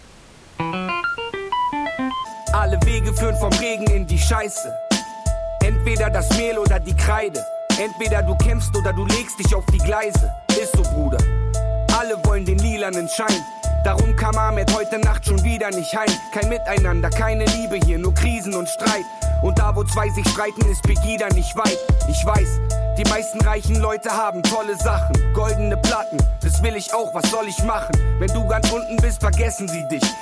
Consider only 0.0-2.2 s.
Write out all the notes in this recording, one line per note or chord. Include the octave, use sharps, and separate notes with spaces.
E3
F#3
F4
F6
A#4
G4
B5
D4
E5
C4
C6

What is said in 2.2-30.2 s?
Alle Wege führen vom Regen in die Scheiße. Entweder das Mehl oder die Kreide. Entweder du kämpfst oder du legst dich auf die Gleise. Ist so, Bruder. Alle wollen den lilanen Schein. Darum kam Ahmed heute Nacht schon wieder nicht heim. Kein Miteinander, keine Liebe hier, nur Krisen und Streit. Und da, wo zwei sich streiten, ist Pegida nicht weit. Ich weiß, die meisten reichen Leute haben tolle Sachen, goldene Platten. Das will ich auch, was soll ich machen? Wenn du ganz unten bist, vergessen sie dich.